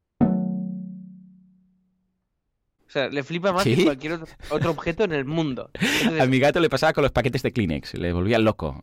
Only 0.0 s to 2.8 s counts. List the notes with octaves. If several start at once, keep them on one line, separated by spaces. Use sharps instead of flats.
D#3 F#3 A3 B3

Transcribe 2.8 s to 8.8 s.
O sea, le flipa más ¿Sí? que cualquier otro, otro objeto en el mundo. Entonces, A mi gato le pasaba con los paquetes de Kleenex, le volvía loco.